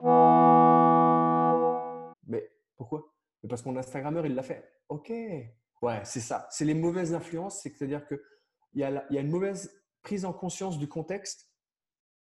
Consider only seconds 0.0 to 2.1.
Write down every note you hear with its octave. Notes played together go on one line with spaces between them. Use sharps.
E3 B3